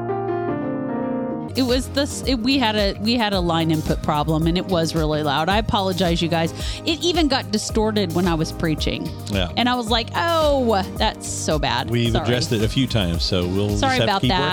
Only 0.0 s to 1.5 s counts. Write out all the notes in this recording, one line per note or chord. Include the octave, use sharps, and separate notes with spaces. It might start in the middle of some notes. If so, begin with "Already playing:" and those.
Already playing: A#1 A#2 F4
G4
F4
F1 F2 D3 D4
C4
C4
A#3
C4
A#3
D#3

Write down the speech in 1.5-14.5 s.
It was this. It, we had a we had a line input problem, and it was really loud. I apologize, you guys. It even got distorted when I was preaching. Yeah. And I was like, oh, that's so bad. We've Sorry. addressed it a few times, so we'll Sorry about keep that.